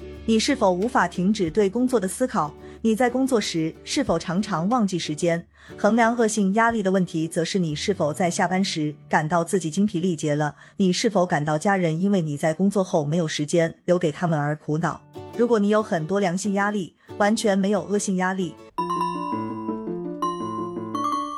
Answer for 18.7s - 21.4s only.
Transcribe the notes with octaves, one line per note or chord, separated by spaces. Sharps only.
F3 B5
C6
F3 B5
D4
A2
A2
A3
F3
D4
F3 C6
A2
F3
A2
D4 C#6
D6
D4 C#6